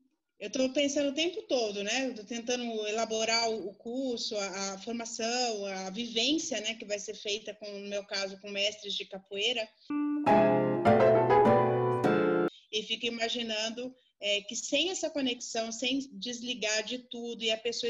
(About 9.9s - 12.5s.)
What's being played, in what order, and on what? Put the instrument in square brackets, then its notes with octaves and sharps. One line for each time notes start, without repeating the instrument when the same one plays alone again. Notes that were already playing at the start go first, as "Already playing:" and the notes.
Already playing: [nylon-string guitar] D4
[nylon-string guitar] C3 F3 G#3 D4 [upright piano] E5 G#5
[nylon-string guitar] B2 A3 C4 [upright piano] D5 F5
[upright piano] C5 E5
A4
G#4 B4
[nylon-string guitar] B2 A3 C4 [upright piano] B4 D5
[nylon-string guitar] D3 F3 G#3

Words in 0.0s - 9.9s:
eu estou pensando o tempo todo, né? Estou tentando elaborar o curso, a, a, formação, a vivência, né, que vai ser feita, com, no meu caso, com mestres de capoeira,